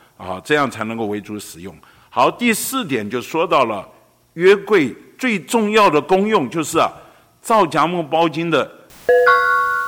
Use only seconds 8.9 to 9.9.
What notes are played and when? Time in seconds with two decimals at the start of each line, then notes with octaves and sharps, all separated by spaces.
9.09 B4
9.26 C#6 F6 F#6